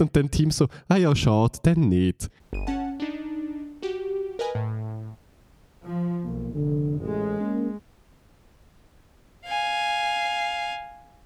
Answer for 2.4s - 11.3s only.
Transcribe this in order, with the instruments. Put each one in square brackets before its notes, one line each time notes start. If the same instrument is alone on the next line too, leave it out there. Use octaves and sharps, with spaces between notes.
[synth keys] G1 D#7
C#4 F#5 A5
D4 D#4
F#4 G4
A#4 B4 D#5 G#5
A2
[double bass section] F3
[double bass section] B1 [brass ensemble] A#3
[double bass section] F1 [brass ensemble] D3
[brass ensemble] A1 [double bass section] G#3
[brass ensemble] A#3 C#4
[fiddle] F5 G#5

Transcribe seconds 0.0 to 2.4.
Und dann Teams so, ah ja, schade, dann nicht.